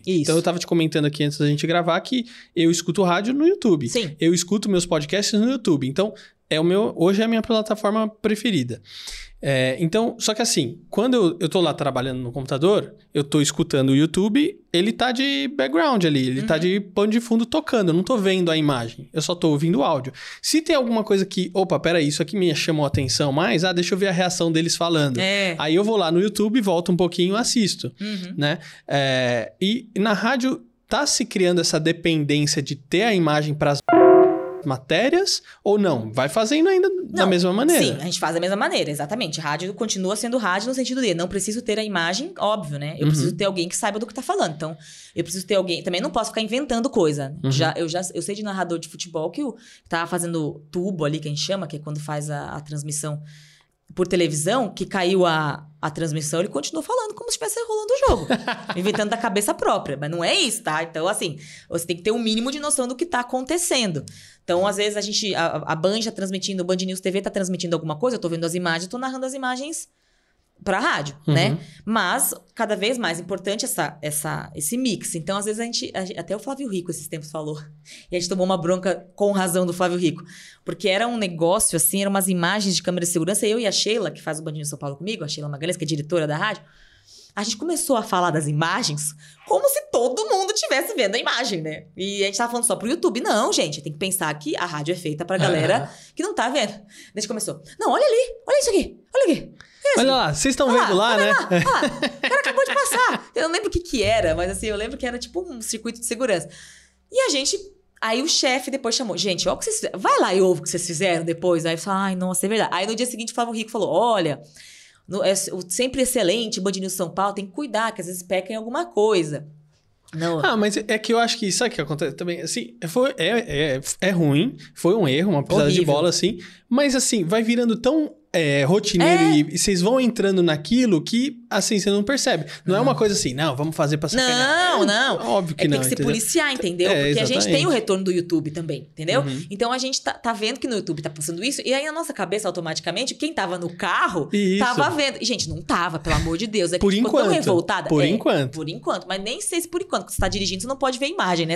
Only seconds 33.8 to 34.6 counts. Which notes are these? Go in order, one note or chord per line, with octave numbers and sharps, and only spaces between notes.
E4 F#4 C5 F5